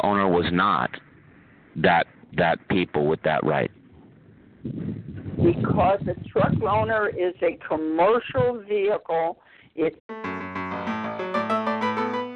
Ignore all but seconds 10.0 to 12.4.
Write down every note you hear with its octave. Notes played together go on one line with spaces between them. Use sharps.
A3
F#2
F#2
F#2
A1
A2
A1
F#3
A2 D5
A3 E5
A2 D5
A2 B4
B3 A4
B4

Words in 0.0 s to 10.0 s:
owner was not that that people with that right? Because a truck loaner is a commercial vehicle, it